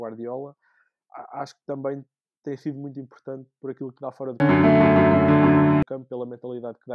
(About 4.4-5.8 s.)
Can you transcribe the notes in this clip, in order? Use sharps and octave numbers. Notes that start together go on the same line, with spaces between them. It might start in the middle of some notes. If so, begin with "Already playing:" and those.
Already playing: D3 C#4
F#2
A3
F#2
F#2
F#2
D3
F#2